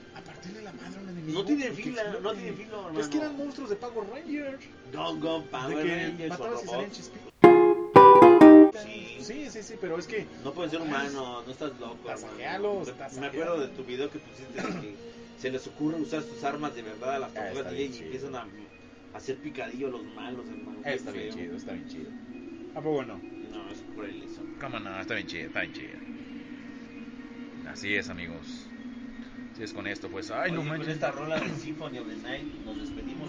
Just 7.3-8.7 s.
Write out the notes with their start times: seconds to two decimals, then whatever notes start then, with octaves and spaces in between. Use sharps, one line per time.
7.44 F4 G#4
7.96 G4 B4
8.15 G4
8.22 F4 G#4
8.41 D#4 G4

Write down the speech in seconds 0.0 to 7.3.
a partirle la madre a un enemigo? No tiene y que fila, no explote? tiene fila, Es que hermano. eran monstruos de Power Rangers. Go, go, Power de que Rangers matabas y salían chispitas.